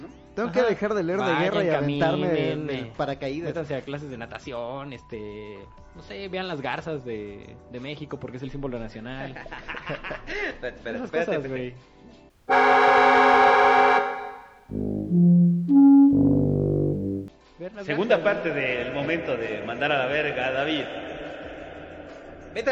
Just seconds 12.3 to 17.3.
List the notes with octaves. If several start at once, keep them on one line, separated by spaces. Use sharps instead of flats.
C4 G#4 A#4 C#5 F#5 G5
G#1
F3
C#4
G1
G2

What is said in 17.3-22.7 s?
Segunda garzas. parte del momento de mandar a la verga a David. Vete